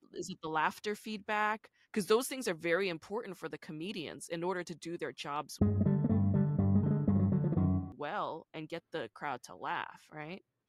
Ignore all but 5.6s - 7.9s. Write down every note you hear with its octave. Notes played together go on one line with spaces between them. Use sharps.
G2 G#3
G#3
D3 G3
A#3
G2 A3
D3 G3
G2 G3
G#3
D3 G3
G#3
G2 G#3
F3
F#3
D3 F#3
F3
E3
F#2 D#3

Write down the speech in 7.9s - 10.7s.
well and get the crowd to laugh, right?